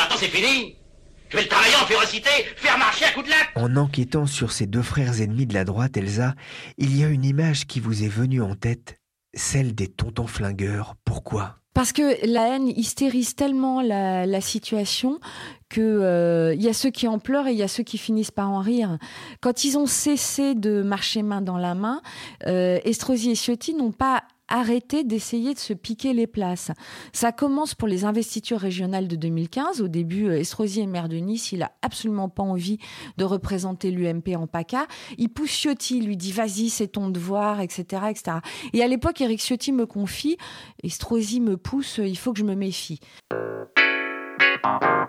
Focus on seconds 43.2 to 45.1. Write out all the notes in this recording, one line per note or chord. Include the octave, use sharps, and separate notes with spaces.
A1
C#4 E4 F#4 A4 B4 D5
C#4 F#4 G#4 B4 C#5
G#2 C3
G#1 D#2 C3 F3 A#3